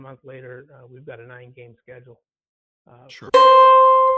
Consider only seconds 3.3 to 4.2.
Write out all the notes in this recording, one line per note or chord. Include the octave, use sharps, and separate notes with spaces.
C5